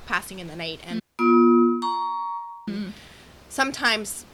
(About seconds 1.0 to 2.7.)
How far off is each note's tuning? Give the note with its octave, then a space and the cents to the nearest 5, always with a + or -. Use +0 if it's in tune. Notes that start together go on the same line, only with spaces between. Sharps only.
B3 -40 F4 +0 D#6 +45
A#5 +5 C#6 +20